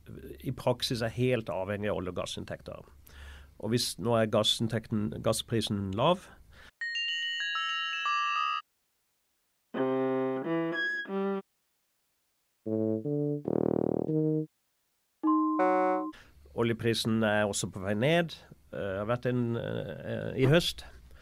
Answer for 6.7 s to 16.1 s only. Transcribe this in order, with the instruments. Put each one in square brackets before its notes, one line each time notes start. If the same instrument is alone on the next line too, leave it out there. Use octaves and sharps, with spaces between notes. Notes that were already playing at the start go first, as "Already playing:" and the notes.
[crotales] A#6
F7
F#7
F#7
G#6
E6
F7
E7
D6
D#6
[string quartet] C3
E3
G#6
G3
[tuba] A2
D3
D#1
D#3
[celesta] D#4 C6
[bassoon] F#3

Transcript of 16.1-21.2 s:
oljeprisen er også på vei ned, uh, har vært en uh, i høst